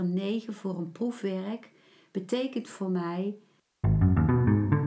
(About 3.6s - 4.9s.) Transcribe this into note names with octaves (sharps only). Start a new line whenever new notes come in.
G#1
F#2
D#2
B2
G#2
D3